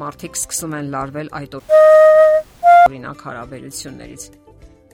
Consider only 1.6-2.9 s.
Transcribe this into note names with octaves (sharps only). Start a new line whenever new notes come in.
D#5
F5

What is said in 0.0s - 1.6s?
մարդիկ սկսում են լարվել այդ